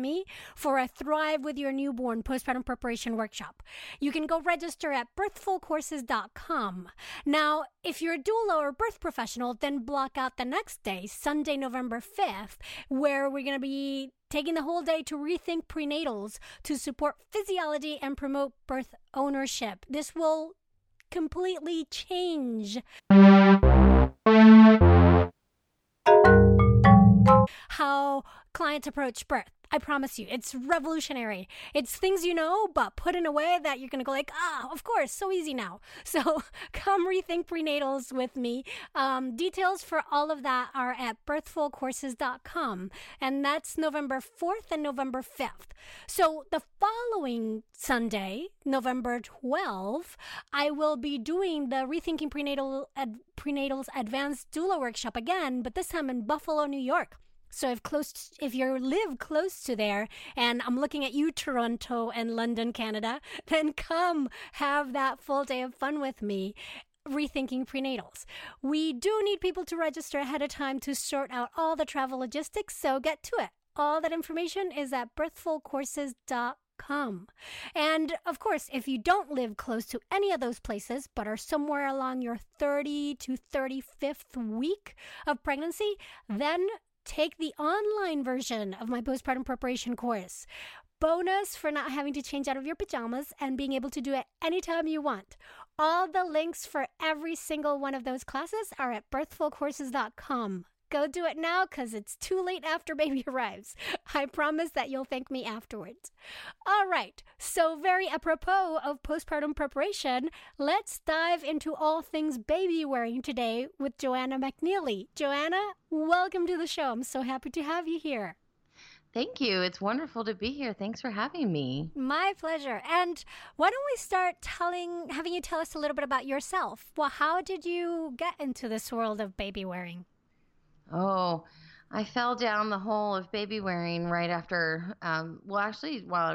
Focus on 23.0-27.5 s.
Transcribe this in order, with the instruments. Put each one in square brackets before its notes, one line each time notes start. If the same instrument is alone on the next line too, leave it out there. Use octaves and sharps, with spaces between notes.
[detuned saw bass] G3
C2
A3
F2
[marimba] F#4 G#4 D#5 F5 A#5 B5
D2 G#2 G3 A#4 F#6
A#2
A2 F3 G3 C#5 G5
C5 G#5 C6 E6